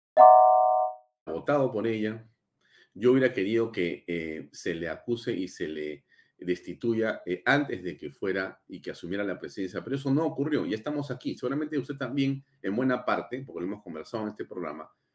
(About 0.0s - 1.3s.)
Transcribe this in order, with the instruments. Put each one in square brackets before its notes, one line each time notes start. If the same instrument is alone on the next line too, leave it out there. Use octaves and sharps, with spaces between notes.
[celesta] D#5 E5 F#5 A#5 C6 D6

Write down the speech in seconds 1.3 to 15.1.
votado por ella. Yo hubiera querido que eh, se le acuse y se le destituya eh, antes de que fuera y que asumiera la presidencia, pero eso no ocurrió, ya estamos aquí. Seguramente usted también, en buena parte, porque lo hemos conversado en este programa,